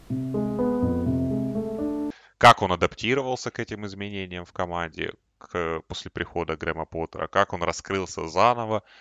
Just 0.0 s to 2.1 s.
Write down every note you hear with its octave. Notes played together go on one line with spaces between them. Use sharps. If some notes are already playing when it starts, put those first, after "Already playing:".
C3
G#3
B3
F2
C3
G#3
A3
D4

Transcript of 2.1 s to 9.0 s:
как он адаптировался к этим изменениям в команде, после прихода Грэма Поттера, как он раскрылся заново